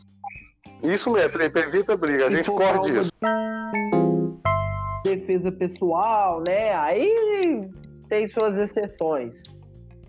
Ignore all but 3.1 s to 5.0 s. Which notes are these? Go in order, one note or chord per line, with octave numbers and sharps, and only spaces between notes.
A3 E5 A#5 G6
G#3 A5 C#7
E3 G3 C4 F4 G#4
G1 E5 C6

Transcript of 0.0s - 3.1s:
isso mesmo, Felipe, evita briga, a gente corre disso.